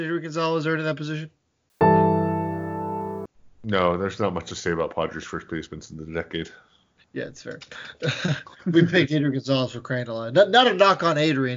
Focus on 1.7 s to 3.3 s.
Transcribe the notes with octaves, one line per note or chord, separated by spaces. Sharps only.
G2 E3 A4 A5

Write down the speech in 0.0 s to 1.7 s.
Adrian Gonzalez earned in that position?